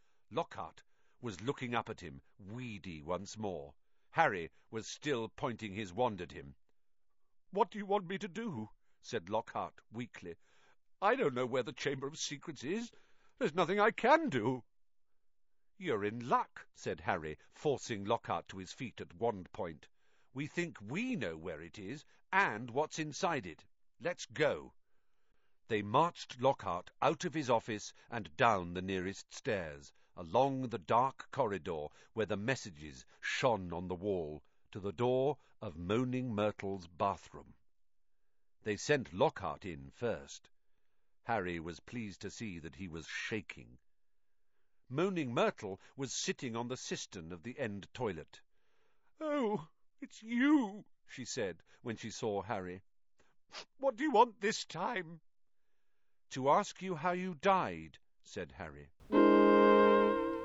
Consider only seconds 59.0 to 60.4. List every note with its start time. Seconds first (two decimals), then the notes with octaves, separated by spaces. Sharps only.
59.13 G#3 D4 E4 A#4 C5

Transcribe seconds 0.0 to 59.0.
Lockhart was looking up at him, weedy once more. Harry was still pointing his wand at him. What do you want me to do? said Lockhart weakly. I don't know where the Chamber of Secrets is. There's nothing I can do. You're in luck, said Harry, forcing Lockhart to his feet at wand point. We think we know where it is and what's inside it. Let's go. They marched Lockhart out of his office and down the nearest stairs, along the dark corridor where the messages shone on the wall, to the door of Moaning Myrtle's bathroom. They sent Lockhart in first. Harry was pleased to see that he was shaking. Moaning Myrtle was sitting on the cistern of the end toilet. Oh, it's you, she said when she saw Harry. What do you want this time? To ask you how you died, said Harry.